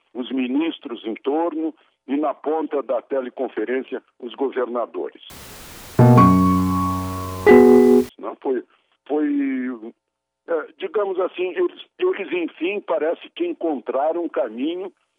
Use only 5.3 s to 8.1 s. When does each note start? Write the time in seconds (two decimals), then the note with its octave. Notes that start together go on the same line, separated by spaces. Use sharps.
5.99 B2 A#3
6.17 F#2 C#6
7.47 B3 F#4 G#4 B6